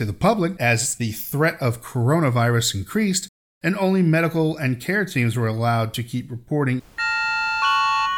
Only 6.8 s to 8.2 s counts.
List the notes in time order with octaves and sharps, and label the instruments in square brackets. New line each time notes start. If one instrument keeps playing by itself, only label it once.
[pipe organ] A5 F6 [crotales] A#6
[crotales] C#6 F#6 F#7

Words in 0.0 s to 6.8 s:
to the public as the threat of coronavirus increased, and only medical and care teams were allowed to keep reporting